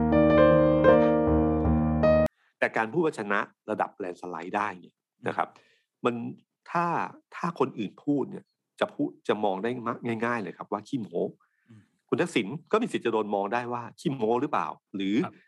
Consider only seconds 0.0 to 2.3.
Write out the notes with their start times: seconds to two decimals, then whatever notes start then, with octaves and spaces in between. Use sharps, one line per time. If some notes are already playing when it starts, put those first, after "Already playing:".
Already playing: D#2 A#3
0.12 D#3 D5
0.30 D5
0.38 C5
0.51 D#3
0.84 C5
0.88 A#3 D5
1.27 D#2
1.65 D#2
2.03 D#5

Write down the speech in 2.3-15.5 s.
แต่การพูดว่าชนะระดับแลนสไลด์ได้เนี่ยนะครับมันถ้าถ้าคนอื่นพูดเนี่ยจะพูดจะมองได้มักง่าย ๆ เลยครับ ว่าขี้โม้อืมคุณทักษิณก็มีสิทธิ์จะโดนมองได้ว่าขี้โม้หรือเปล่า หรือครับ